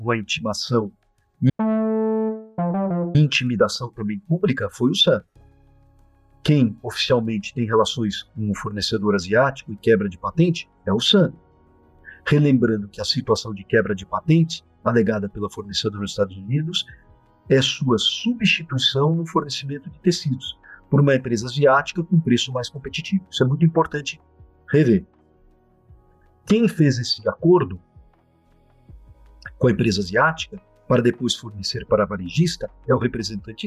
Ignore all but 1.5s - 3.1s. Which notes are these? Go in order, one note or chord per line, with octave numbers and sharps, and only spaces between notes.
A3
F3
G3
F3